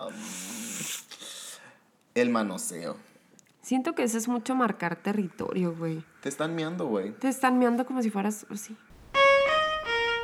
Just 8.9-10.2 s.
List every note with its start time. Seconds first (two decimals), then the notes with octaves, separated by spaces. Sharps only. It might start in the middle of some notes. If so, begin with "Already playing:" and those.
9.15 C#5
9.48 D#5
9.86 A#4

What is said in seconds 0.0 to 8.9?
Um, el manoseo. Siento que eso es mucho marcar territorio, güey. Te están miando, güey. Te están miando como si fueras así.